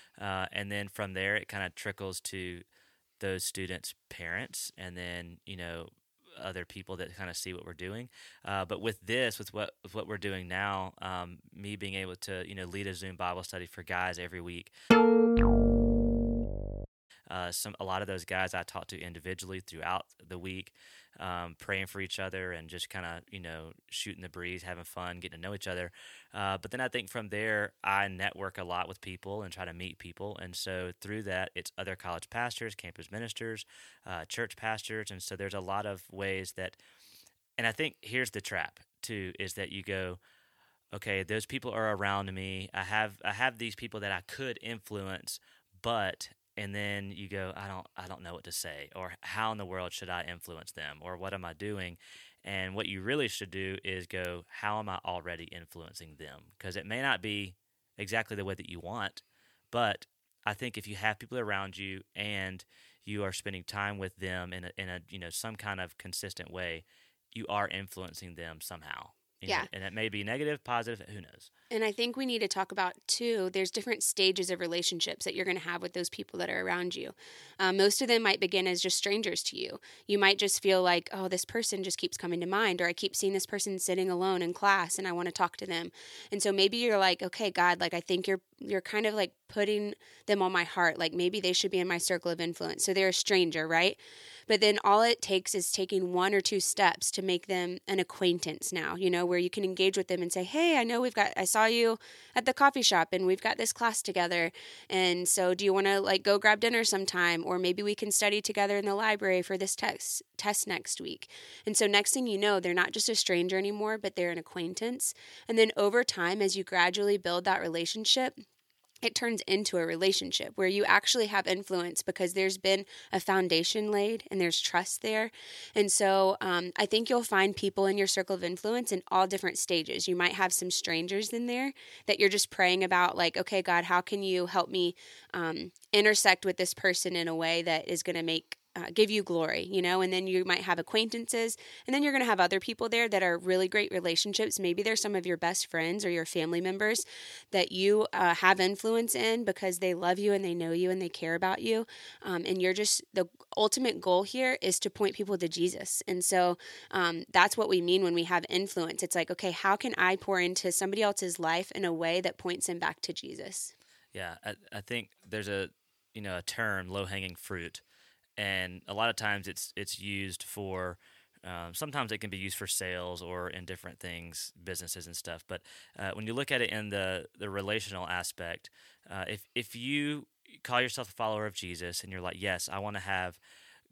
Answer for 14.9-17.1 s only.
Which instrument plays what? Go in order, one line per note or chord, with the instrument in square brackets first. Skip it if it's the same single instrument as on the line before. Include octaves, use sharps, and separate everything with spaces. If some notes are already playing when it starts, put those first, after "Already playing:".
[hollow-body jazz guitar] A#3 [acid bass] A4
[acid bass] G1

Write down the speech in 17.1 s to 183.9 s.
uh, some a lot of those guys I talk to individually throughout the week, um, praying for each other and just kind of you know shooting the breeze, having fun, getting to know each other. Uh, but then I think from there, I network a lot with people and try to meet people, and so through that, it's other college pastors, campus ministers, uh, church pastors, and so there's a lot of ways that and I think here's the trap too is that you go, okay, those people are around me. I have I have these people that I could influence, but and then you go, I don't I don't know what to say or how in the world should I influence them or what am I doing? And what you really should do is go, how am I already influencing them? Because it may not be exactly the way that you want, but I think if you have people around you and you are spending time with them in a, in a you know some kind of consistent way, you are influencing them somehow. yeah. Know? And it may be negative, positive, who knows. And I think we need to talk about too, there's different stages of relationships that you're going to have with those people that are around you. Um, most of them might begin as just strangers to you. You might just feel like, oh, this person just keeps coming to mind, or I keep seeing this person sitting alone in class and I want to talk to them. And so maybe you're like, okay, God, like I think you're you're kind of like putting them on my heart. Like maybe they should be in my circle of influence. So they're a stranger, right? But then all it takes is taking one or two steps to make them an acquaintance now, you know, where you can engage with them and say, hey, I know we've got, I saw you at the coffee shop and we've got this class together. And so do you want to like go grab dinner sometime or maybe we can study together in the library for this test test next week. And so next thing you know, they're not just a stranger anymore, but they're an acquaintance. And then over time as you gradually build that relationship, it turns into a relationship where you actually have influence because there's been a foundation laid and there's trust there. And so um, I think you'll find people in your circle of influence in all different stages. You might have some strangers in there that you're just praying about, like, okay, God, how can you help me um, intersect with this person in a way that is going to make uh, give you glory, you know, and then you might have acquaintances, and then you're going to have other people there that are really great relationships. Maybe they're some of your best friends or your family members that you uh, have influence in because they love you and they know you and they care about you. Um, and you're just the ultimate goal here is to point people to Jesus. And so um, that's what we mean when we have influence. It's like, okay, how can I pour into somebody else's life in a way that points him back to Jesus? Yeah, I, I think there's a you know a term low hanging fruit and a lot of times it's it's used for um, sometimes it can be used for sales or in different things, businesses and stuff. But uh, when you look at it in the the relational aspect, uh, if if you call yourself a follower of Jesus and you're like, yes, I want to have